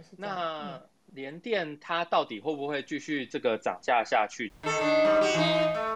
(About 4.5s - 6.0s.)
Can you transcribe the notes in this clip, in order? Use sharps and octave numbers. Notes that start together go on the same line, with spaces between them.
D#3 A4
D#3 D4
G#2 G3
F#4 G4
E3 D#4
A3